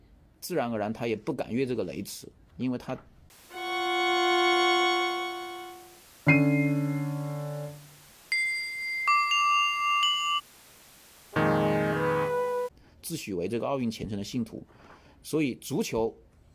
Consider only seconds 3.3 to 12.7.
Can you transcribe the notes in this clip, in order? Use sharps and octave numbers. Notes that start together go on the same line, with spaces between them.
F4 F#5 C#6
D3 C#4 C7 D#7
C7
D6
F7
F#7
F2 A#2 D#3 G#3
B4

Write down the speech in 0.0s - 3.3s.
自然而然他也不敢越这个雷池，因为他